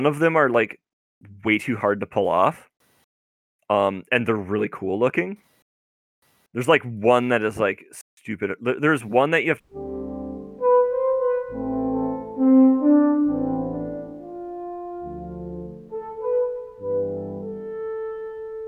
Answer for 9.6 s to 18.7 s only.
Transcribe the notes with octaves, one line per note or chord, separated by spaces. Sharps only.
D2 D3 G3 C4 G4
B4
C5
B4
A1 A2 E3 A3 C4
A4
C4
D4
A1 A2 E3 B3 C4
D4
F4
D2 D3 F3
A4
B4
G2 E3 G3 B3 B4
A4
A4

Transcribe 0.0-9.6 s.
of them are like way too hard to pull off. Um, and they're really cool looking. There's like one that is like stupid. There's one that you have